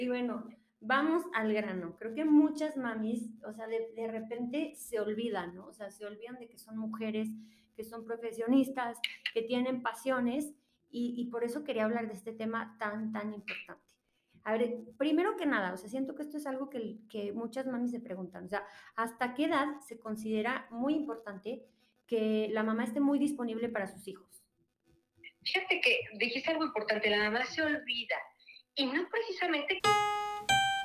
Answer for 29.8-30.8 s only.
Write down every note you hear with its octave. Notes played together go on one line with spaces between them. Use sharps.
G#4
G5